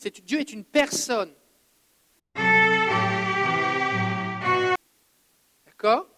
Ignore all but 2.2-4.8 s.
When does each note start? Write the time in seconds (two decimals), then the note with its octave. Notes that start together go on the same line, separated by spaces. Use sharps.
2.36 C3 F#3 A4
2.89 A2 F#3 G4
3.40 C3 E3
3.92 A2 F#3
4.43 B2 F#4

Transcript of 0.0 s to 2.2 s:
Dieu est une personne.